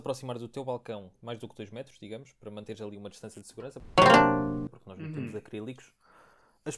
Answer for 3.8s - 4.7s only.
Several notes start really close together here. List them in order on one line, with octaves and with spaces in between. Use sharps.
F#3 C3 C4 A#3 D4